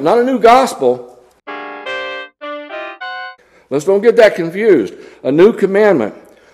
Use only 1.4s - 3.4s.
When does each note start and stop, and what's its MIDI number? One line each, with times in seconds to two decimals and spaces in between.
1.48 1.80 55
1.48 1.80 57
1.48 1.80 58
1.48 1.80 62
1.48 1.80 66
1.48 1.80 68
1.86 2.22 58
1.86 2.22 62
1.86 2.22 67
1.86 2.22 72
2.41 2.66 62
2.70 2.91 62
2.70 2.91 64
2.70 2.91 65
2.70 2.91 67
2.70 2.91 75
3.01 3.28 72
3.01 3.28 78